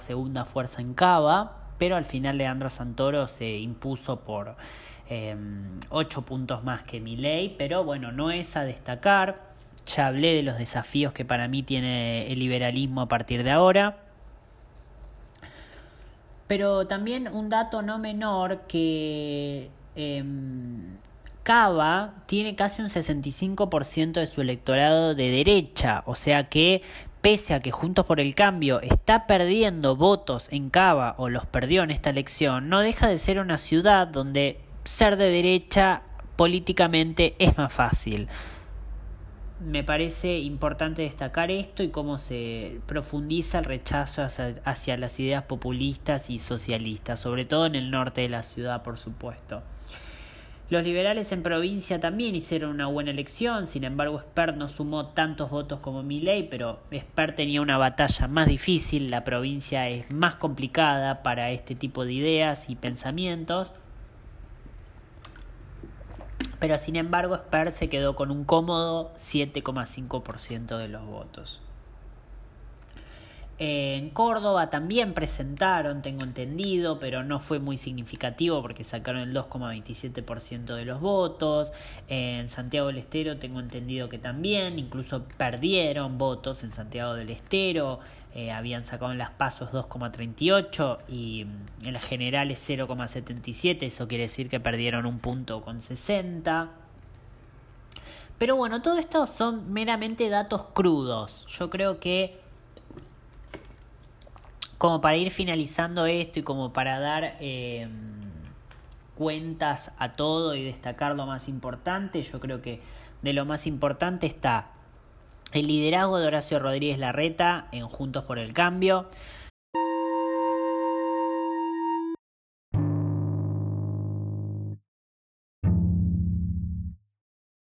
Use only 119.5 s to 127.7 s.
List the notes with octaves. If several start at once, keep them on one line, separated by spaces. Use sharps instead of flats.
E4 C5 A#5
G#2 D#3 D4
D1 F2 G#2 F3